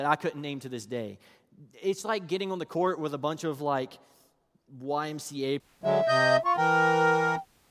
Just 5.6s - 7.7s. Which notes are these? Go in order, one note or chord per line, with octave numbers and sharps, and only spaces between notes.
D3 F#3 G#3 E5
C3 D#5 G6
F4 C#6
E3 A#4 G5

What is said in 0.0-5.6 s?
I couldn't name to this day. It's like getting on the court with a bunch of like YMCA